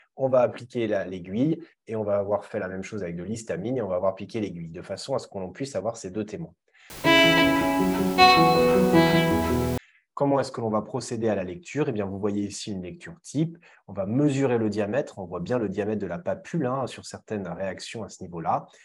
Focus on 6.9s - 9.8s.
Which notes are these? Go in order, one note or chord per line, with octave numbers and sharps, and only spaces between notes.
C#3 E4
E3
C#4
C#4
F#3
F#3
B3 F#4
E3
B3
F#3
E3 E4
E3
E2
B2